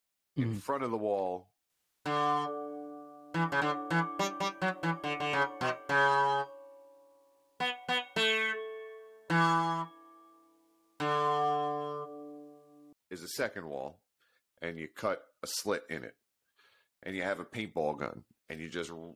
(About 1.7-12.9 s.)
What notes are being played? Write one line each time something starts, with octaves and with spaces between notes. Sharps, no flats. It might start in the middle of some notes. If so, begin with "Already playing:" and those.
D3
E3
C#3
D3
E3
G3
G3
F#3
E3
D3
D3
C#3
B2
C#3
B3
B3
A3
E3
D3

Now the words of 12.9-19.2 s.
is a second wall, and you cut a slit in it. And you have a paintball gun, and you just